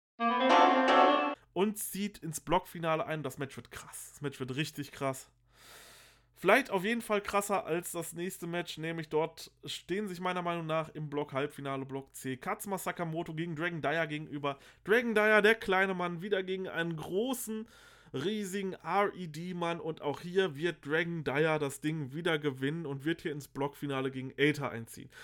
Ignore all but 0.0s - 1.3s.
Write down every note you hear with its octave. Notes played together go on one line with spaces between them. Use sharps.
A#3
B3
C4
F#3 A3 C#4 D4 F4
C4
F#3 A3 C4 D4 F4
C#4
D4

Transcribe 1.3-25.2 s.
und zieht ins Blockfinale ein. Das Match wird krass. Das Match wird richtig krass. Vielleicht auf jeden Fall krasser als das nächste Match, nämlich dort stehen sich meiner Meinung nach im Block Halbfinale Block C Katsuma Sakamoto gegen Dragon Dyer gegenüber. Dragon Dyer, der kleine Mann, wieder gegen einen großen riesigen RED-Mann und auch hier wird Dragon Dyer das Ding wieder gewinnen und wird hier ins Blockfinale gegen Aether einziehen.